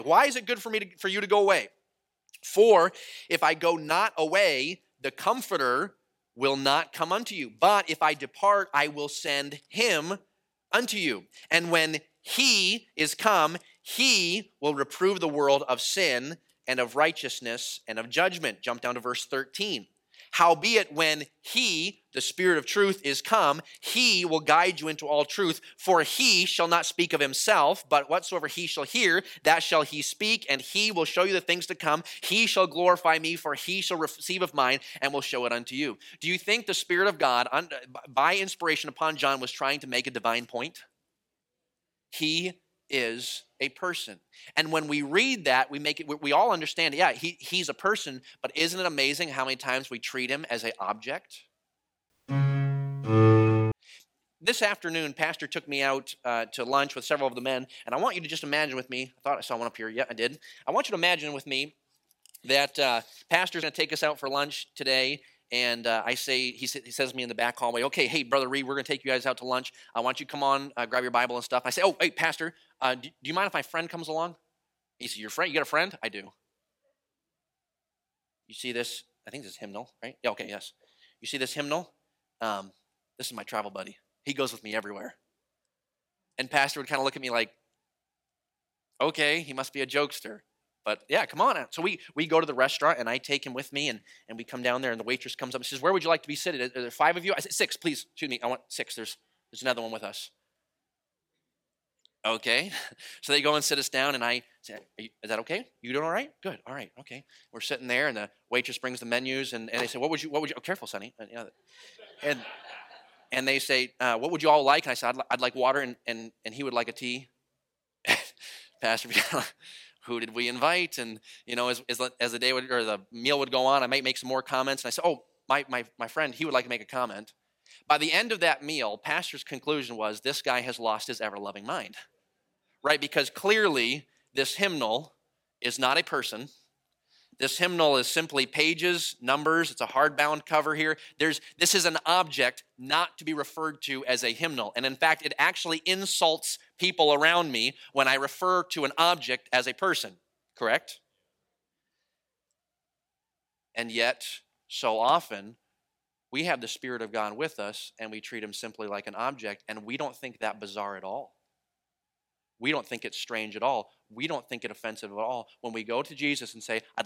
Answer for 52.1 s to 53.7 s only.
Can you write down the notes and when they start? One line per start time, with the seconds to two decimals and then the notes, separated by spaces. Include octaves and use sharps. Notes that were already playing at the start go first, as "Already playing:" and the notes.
52.30 C#3
53.06 A2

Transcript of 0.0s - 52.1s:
Why is it good for me to, for you to go away? For if I go not away, the Comforter will not come unto you. But if I depart, I will send him unto you. And when he is come, he will reprove the world of sin and of righteousness and of judgment. Jump down to verse 13. Howbeit, when he, the Spirit of truth, is come, he will guide you into all truth. For he shall not speak of himself, but whatsoever he shall hear, that shall he speak, and he will show you the things to come. He shall glorify me, for he shall receive of mine, and will show it unto you. Do you think the Spirit of God, by inspiration upon John, was trying to make a divine point? He is a person. And when we read that, we make it we all understand, yeah, he, he's a person, but isn't it amazing how many times we treat him as an object?